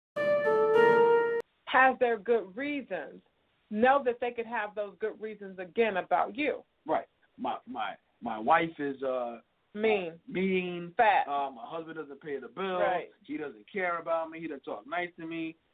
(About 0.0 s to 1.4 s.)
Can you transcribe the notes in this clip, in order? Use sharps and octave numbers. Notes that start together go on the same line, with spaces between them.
D5
A4
A#4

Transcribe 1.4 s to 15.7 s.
has their good reasons, know that they could have those good reasons again about you. right. My my my wife is uh Mean, mean. fat, Uh, my husband doesn't pay the bill. Right. He doesn't care about me. He doesn't talk nice to me.